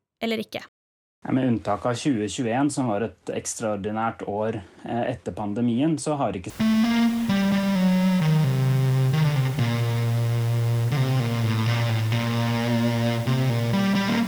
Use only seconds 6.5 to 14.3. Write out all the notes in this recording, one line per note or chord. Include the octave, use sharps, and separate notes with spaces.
A3
A#3
G3
G3
F#3
D#3
C3
D#3
D3
C3
A#2
D3
C3
A#2
A2
A#2
A2
A#2
C3
A#2
G3
G3
A#3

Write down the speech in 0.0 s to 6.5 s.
eller ikke. Med unntak av 2021, som var et ekstraordinært år eh, etter pandemien, så har ikke